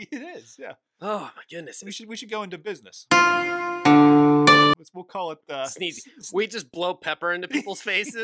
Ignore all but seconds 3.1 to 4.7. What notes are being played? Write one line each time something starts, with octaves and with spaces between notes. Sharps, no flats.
F4
D3
D5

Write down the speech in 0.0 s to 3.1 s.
it is. Yeah. Oh my goodness! We should we should go into business.